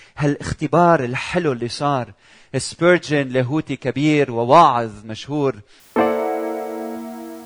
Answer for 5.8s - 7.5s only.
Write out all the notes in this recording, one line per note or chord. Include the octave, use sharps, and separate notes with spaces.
A#3 E4 A4 C5 D5 F#5